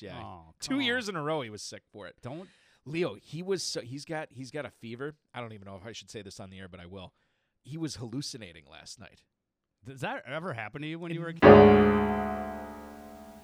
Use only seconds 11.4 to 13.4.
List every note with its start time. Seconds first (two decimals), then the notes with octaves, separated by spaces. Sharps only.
11.42 D2 G#2 G#4 C#5 D5